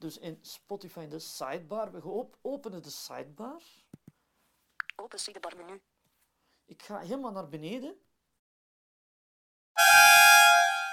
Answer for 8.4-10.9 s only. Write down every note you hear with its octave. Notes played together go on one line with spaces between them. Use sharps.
F5 G5 G#5